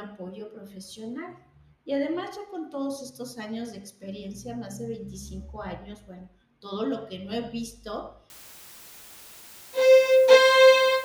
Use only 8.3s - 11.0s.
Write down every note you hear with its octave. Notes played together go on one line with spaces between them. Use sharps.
C5
C5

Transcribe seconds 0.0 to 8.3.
apoyo profesional. Y además ya con todos estos años de experiencia, más de 25 años, bueno, todo lo que no he visto